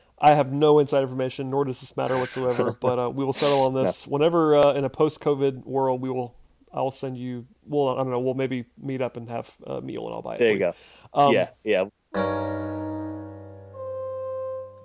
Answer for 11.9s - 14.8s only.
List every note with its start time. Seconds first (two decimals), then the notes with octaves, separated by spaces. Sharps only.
12.15 G2 C#4 D#4 A#4
13.75 C5